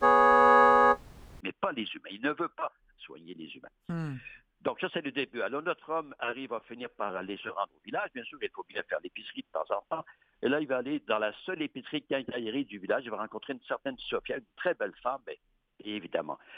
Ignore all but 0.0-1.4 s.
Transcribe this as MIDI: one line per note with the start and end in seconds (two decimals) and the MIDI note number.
0.02 0.91 59
0.02 0.91 68
0.02 0.91 73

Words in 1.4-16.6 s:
mais pas les humains. Il ne veut pas soigner les humains. Hmm. Donc ça, c'est le début. Alors notre homme arrive à finir par aller se rendre au village. Bien sûr, il faut bien faire l'épicerie de temps en temps. Et là, il va aller dans la seule épicerie quincaillerie du village. Il va rencontrer une certaine Sophia, une très belle femme, mais évidemment